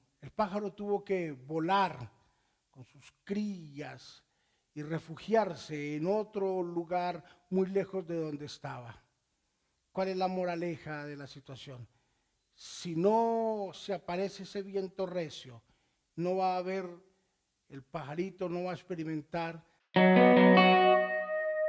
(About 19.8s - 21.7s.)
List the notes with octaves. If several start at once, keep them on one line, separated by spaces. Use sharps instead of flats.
F#3 D#5
B3
F#3
F#4